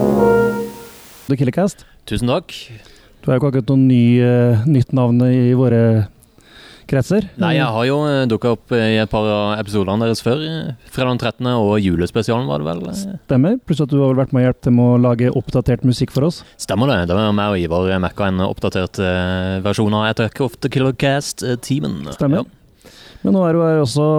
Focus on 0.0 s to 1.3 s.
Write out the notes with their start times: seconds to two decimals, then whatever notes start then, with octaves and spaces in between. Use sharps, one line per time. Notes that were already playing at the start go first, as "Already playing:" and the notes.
Already playing: C#2 B2 G#3
0.17 A#4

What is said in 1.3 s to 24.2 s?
the Killercast. Tusen takk. Du er jo ikke akkurat noe ny, eh, nytt navn i våre kretser. Nei, jeg har jo dukka opp i et par av episodene deres før. eh, Fredag den 13. og julespesialen, var det vel? eh? Stemmer. Pluss at du har vel vært med og hjulpet til med å lage oppdatert musikk for oss. Stemmer det. Det var meg og Ivar mekka en oppdatert eh, versjon av Attack of the Killer Cast-teamen. Stemmer. Men nå er du her også